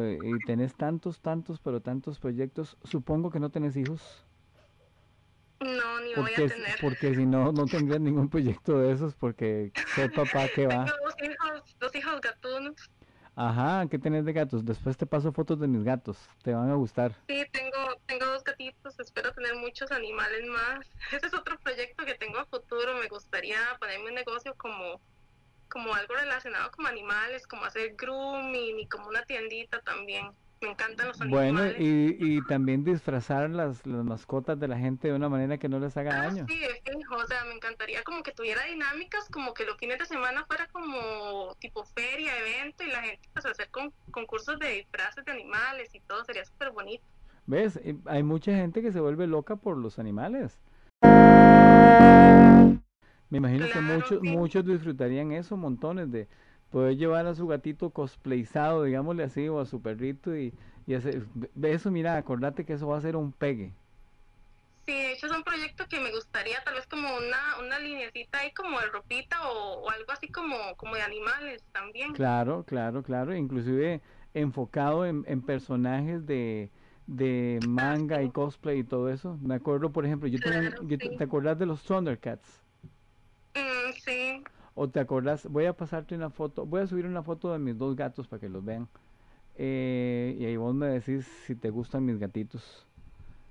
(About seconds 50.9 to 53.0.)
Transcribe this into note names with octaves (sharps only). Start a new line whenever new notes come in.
G#1 A#3
F#1